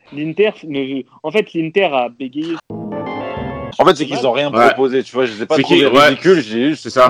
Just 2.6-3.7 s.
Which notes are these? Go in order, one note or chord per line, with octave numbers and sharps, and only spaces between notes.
A2 E3 G#3 A#3
C4 D4 A4 D5
C4 F#4 G#4 C6
C#5 E5 F5 A5
D2 A2 C3 G3 A#3 B3
C#5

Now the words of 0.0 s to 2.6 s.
L'Inter, en fait, l'Inter a bégayé.